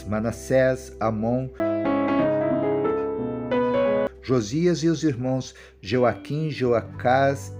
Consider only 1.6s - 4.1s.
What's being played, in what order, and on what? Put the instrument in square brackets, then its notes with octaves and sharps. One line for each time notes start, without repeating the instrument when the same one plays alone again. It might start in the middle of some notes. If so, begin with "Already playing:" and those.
Already playing: [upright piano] G#2 E4
G#2 C#4
C#4
C#3 D#4
E4
C#3
G#4
C#2 A4
B2
B3 B4
C#5
G#3